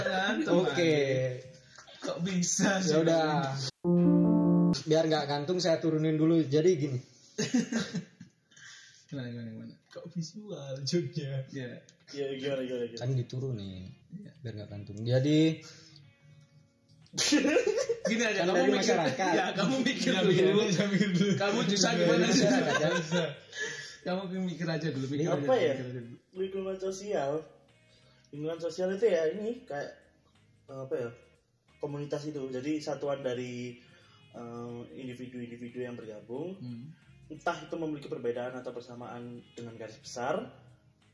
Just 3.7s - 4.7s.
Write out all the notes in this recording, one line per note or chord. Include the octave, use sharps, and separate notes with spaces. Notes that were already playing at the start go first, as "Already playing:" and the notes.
F3
D4
A3
F3